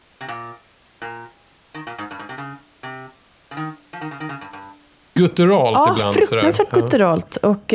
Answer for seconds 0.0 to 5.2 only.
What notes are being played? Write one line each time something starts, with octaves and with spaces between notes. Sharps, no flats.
C3
A#2
A#2
D#3
A#2
G#2
G2
G#2
C3
C#3
C3
C#3
D#3
F3
D#3
C#3
D#3
C#3
G2
G2